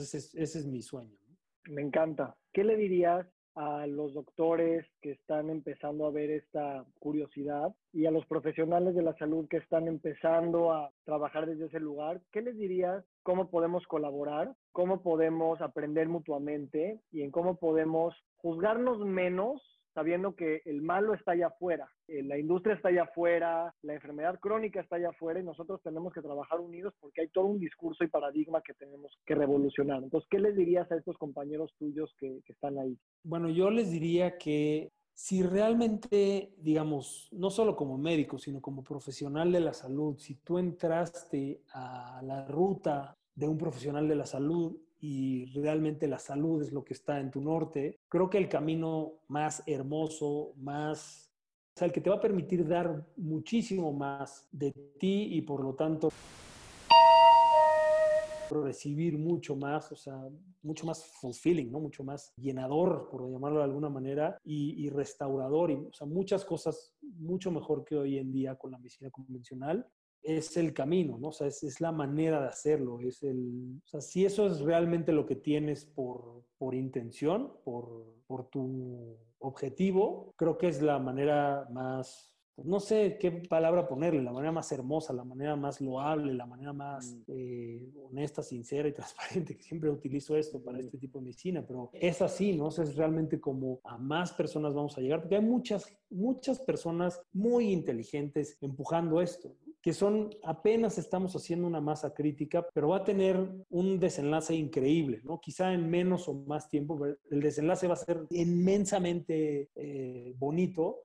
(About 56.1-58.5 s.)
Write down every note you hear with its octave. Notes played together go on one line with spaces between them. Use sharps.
E5 A#5
D#5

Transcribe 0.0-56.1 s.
Ese es, ese es mi sueño. Me encanta. ¿Qué le dirías a los doctores que están empezando a ver esta curiosidad y a los profesionales de la salud que están empezando a trabajar desde ese lugar, ¿qué les dirías? ¿Cómo podemos colaborar? ¿Cómo podemos aprender mutuamente? Y en cómo podemos juzgarnos menos sabiendo que el malo está allá afuera, eh, la industria está allá afuera, la enfermedad crónica está allá afuera y nosotros tenemos que trabajar unidos porque hay todo un discurso y paradigma que tenemos que revolucionar. Entonces, ¿qué les dirías a estos compañeros tuyos que, que están ahí? Bueno, yo les diría que si realmente, digamos, no solo como médico, sino como profesional de la salud, si tú entraste a la ruta de un profesional de la salud y realmente la salud es lo que está en tu norte, creo que el camino más hermoso, más, el que te va a permitir dar muchísimo más de ti y por lo tanto